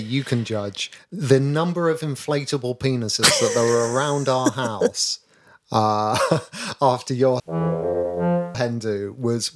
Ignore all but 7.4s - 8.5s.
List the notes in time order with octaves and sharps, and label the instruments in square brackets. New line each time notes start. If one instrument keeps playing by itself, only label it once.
[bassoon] E2 [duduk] E3
[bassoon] F2
E2
F2
F2
F2
[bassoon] F2 [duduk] F3